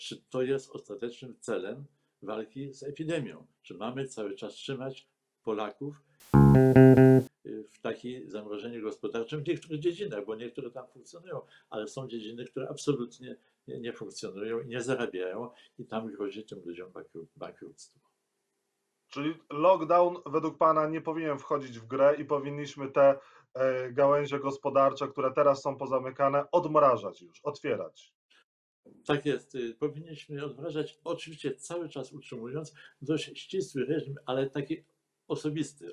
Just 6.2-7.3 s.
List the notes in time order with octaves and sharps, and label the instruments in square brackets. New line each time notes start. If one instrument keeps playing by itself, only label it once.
[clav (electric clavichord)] C#2
C3
C3
C3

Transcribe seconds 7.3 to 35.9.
w takim zamrożeniu gospodarczym w niektórych dziedzinach, bo niektóre tam funkcjonują, ale są dziedziny, które absolutnie nie, nie funkcjonują i nie zarabiają i tam grozi tym ludziom bankructwo. Czyli lockdown według Pana nie powinien wchodzić w grę i powinniśmy te gałęzie gospodarcze, które teraz są pozamykane, odmrażać już, otwierać. Tak jest. Y, powinniśmy odmrażać, oczywiście cały czas utrzymując dość ścisły reżim, ale taki osobisty,